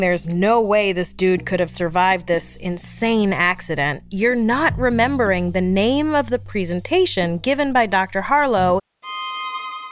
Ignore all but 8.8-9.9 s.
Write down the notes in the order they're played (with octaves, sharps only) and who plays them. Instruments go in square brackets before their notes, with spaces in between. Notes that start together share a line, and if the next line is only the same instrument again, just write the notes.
[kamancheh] C6 D#6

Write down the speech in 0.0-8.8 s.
there's no way this dude could have survived this insane accident, you're not remembering the name of the presentation given by Dr. Harlow